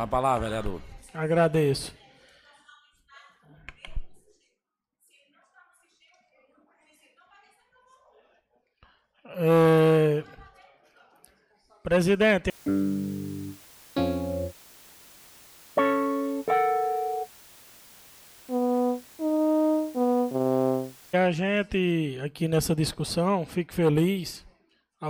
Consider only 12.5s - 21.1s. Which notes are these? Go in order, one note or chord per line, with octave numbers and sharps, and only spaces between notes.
G2 D3
F2 F3 C#4
C#4 A4 C#5
A4 A#4 F5 F#5
B3
D#4
B3
C3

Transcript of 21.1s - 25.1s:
a gente aqui nessa discussão, fico feliz, a